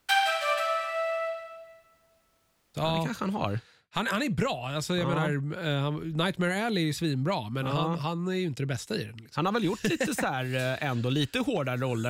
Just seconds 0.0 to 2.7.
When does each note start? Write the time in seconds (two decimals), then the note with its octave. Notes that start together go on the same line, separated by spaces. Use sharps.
0.09 G5
0.26 E5
0.41 D5
0.58 E5